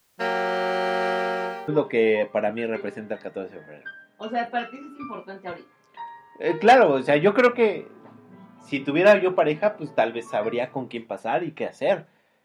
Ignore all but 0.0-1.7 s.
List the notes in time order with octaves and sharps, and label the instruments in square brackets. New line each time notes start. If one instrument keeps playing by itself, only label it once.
[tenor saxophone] F#3 [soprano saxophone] A#3 [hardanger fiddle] G4